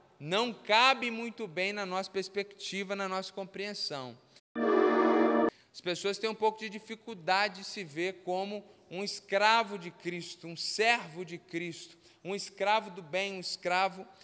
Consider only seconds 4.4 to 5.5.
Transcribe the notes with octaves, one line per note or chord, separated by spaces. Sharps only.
A#3 D#4 E4 F#4 G#4 D5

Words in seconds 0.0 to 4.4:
não cabe muito bem na nossa perspectiva, na nossa compreensão.